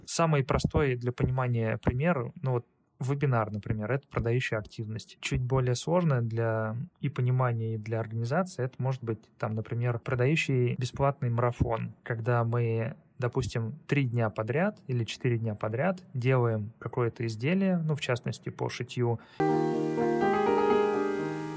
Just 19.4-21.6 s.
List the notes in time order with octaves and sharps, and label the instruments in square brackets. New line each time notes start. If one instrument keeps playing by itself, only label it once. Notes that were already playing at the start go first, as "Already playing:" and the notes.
Already playing: [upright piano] D#3 [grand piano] G4
[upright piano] A#3 F4
D#3
A#3 F4
[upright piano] G#3 [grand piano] G4
[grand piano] G#4
[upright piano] D4 G4 [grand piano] A#4
[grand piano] G#4
[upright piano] G#3 [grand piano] G#4
[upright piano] D4 G4
D#3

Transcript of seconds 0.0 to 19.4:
Самый простой для понимания пример, ну вот Вебинар, например, это продающая активность. Чуть более сложная для и понимания, и для организации, это может быть, там, например, продающий бесплатный марафон, когда мы допустим, три дня подряд или четыре дня подряд делаем какое-то изделие, ну, в частности, по шитью,